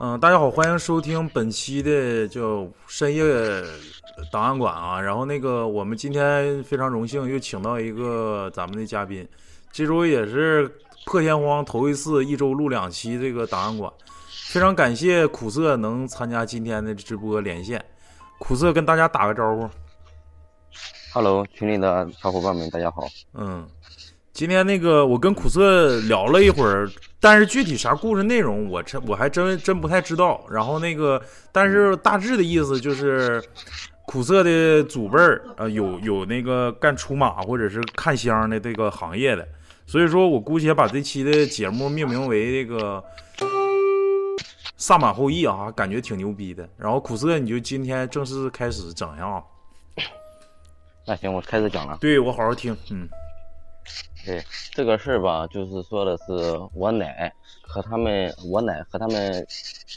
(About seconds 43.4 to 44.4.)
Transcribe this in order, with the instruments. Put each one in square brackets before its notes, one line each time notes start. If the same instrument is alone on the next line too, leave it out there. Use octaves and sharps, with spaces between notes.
[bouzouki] G4